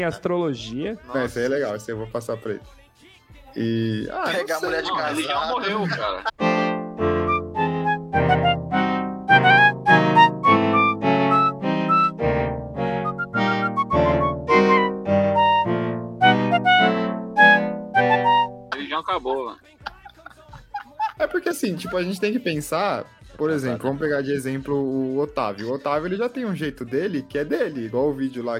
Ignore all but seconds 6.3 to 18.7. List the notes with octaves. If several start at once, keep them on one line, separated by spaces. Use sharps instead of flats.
F3 A3 D4 G4 C5
F2 D3 F3 A3
D6
E3 G#3 C4 A5
G#5
E2 C3 D#3 G3 A#3 G5
F#5
F5
G3 C4 D#4 F#4 F#5
C3 D#3 F#3 A#3 G5
F#5
G5
G#5
C3 D#3 F#3 A#3 D#4 G#5
A#5
G#2 E3 A3 C4 C#6
D6
C#3 F#3 A3 C#4
E6
E3 G3 C4 D#4
E6
D2 C3 D#3 G3 A#3
C#3 F#3 A#3 C#4
D#6
F6
A#2 G3 A#3 D#4 G4 F6
F6
F6
C#6
D#2 C#3 F3 A3 D4 C#6
C6
C#6
G3 C4 D#4 F#4 A#4 C6
C6
B5
G2 D#3 G3
A#5
A#2 F3 A3
B2 G3 B3 D#4 F#5
F5
F#5
F#3 A3 C4 E4 A4
F3 G#3 B3 D4 G#5
B2 G3 B3 G5
A5
A#5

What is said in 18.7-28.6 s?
Ele já acabou. mano. É porque assim, tipo, a gente tem que pensar, por exemplo, vamos pegar de exemplo o Otávio. O Otávio ele já tem um jeito dele que é dele, igual o vídeo lá